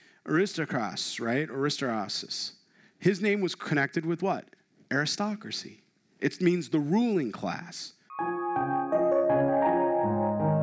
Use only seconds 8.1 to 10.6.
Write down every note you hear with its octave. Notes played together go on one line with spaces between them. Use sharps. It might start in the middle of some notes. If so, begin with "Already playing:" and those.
Already playing: C#6 D#6
F3 G#5
C#3 G5
F3 D#5
C#5
C#3 G#5
G5
A#5
F3 G#5
G#2
D#3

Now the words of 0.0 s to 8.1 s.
Aristarchus, right? Aristarchus, his name was connected with what? Aristocracy. It means the ruling class.